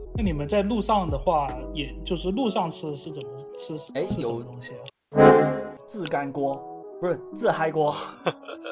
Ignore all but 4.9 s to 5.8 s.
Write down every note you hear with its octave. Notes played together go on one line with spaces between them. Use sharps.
D2 D3 G#3 C4